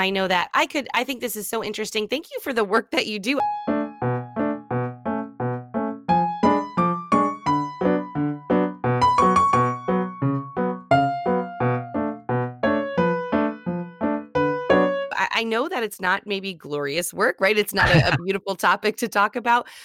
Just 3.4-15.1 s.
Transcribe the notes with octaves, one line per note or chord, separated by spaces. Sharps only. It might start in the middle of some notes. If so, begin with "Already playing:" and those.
Already playing: G#5
A3 D4
B2
A3 D4
B2
A3 C#4
B2
A3 C#4
F3 G#5
G#3 D4 B5
F3 D6
G#3 D4 C#6
D3 B5
F#3 B3 D4
D3
F#3 B3 D4
B2
B5
F#3 B3 C#6
C#6
B2 C#6
F#3 B3
C#3
F#3 B3
C#3 F5
F#3 B3
B2
A3 D4
B2
A3 D4 C#5
F3 B4
A3 D4
F3
A3 D4
D3 B4
F#3 B3 D4 C#5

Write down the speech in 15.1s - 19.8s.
I, I know that it's not maybe glorious work right? It's not a, a, beautiful topic to talk about